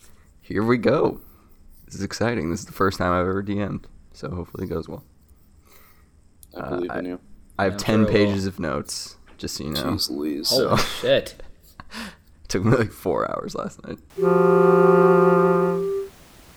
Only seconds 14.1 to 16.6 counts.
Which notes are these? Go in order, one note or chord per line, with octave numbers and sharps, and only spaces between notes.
F3 F#4 G4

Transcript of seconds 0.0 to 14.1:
here we go. This is exciting. This is the first time I've ever DM'd, so hopefully it goes well. I believe in you. I have Yeah, 10 very pages of notes, just so you know. Jeez Louise. Holy So- shit. took me like four hours last night.